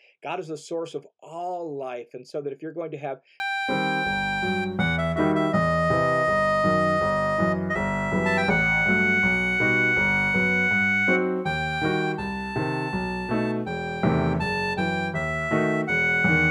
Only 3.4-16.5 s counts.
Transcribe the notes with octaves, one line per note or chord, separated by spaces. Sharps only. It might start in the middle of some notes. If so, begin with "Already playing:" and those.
Already playing: G5
D#3 G3 C4
G1
G2 F#3
E2 F#5
E5
D#3 G3 D#4 F#4 E5
E5
E2 D#5
C3 E3
G1
F#2 D#3
G1
F#2 E3
D#5
G1 E5
F#2 E3 G3 B3
A5
G5
A1 F#5
G2 F#3 A3
B1
B2 G3 D#4 F#4
G1
F#2 F#3 B3
G2
F#3 C4 D#4 F#4
D#2 G5
D#3 G3 D#4 F#4
C2 A5
C3 D#3
B1
B2 A3 D#4
E1 G5
E2 C3 D#3 A3
F#1 A5
F#2 E3 G5
D#2 E5
D#3 A3 D#4 F#4
E1 F#5
E2 D#3